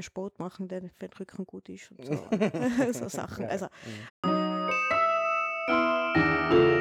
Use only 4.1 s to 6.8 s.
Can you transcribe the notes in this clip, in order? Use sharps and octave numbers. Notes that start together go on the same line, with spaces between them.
F#3 D#4 D#6
C5 C#7 E7
E5 E6 B6
B3 E4 C6 E6 F6 D7
E2 D#3 D4 D6 A#6
E2 C#3 A3 F4 A4 E6 F7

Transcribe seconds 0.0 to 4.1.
Sport machen, der für den Rücken gut ist und so. so Sachen. Also, mhm.